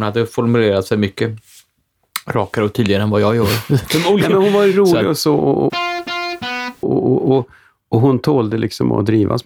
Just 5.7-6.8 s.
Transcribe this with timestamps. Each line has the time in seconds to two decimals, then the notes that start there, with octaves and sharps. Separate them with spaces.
5.73 F4
6.07 F4
6.42 B3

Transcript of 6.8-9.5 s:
och, och, och, och hon tålde liksom att drivas